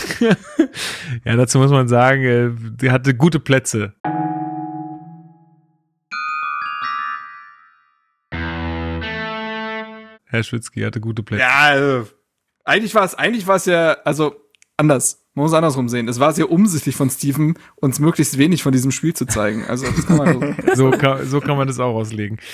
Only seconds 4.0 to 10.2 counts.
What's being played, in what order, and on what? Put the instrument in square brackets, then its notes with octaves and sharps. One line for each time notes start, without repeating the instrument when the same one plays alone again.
[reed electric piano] D3 E3 D#4 F#5 G#5
[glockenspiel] D#6 F6 F#6 D7 D#7
D#7
D6
G#6 F7
D6 E6 G6 A#6 B6
A6
[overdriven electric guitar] E2
A3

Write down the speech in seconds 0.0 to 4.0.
ja, dazu muss man sagen, äh, die hatte gute Plätze.